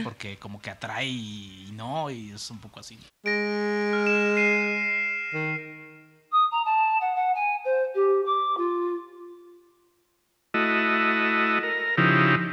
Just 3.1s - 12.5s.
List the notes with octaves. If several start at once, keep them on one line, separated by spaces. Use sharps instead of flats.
G#3 A#6 D7
F6
E7
C7 D#7
D#3
D#6
A#5
A5
F#5
F#5
G#5
C5
G4
D6
F4
A3 E4 F#4 D#5
A#4
C#3 F3 D#4 E4 G4